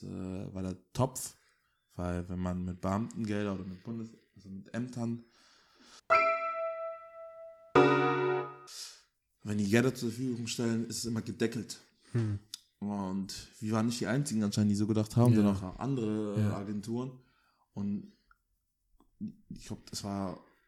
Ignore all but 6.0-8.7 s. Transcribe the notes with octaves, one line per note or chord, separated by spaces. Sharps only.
E5 E6 C7 D7
C#3 D4 F#4 A#4 B5 D#6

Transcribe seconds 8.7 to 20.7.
wenn die Gelder zur Verfügung stellen, ist es immer gedeckelt. Und wir waren nicht die einzigen anscheinend, die so gedacht haben, Ja. sondern auch andere Ja. Agenturen. Und ich glaube, das war,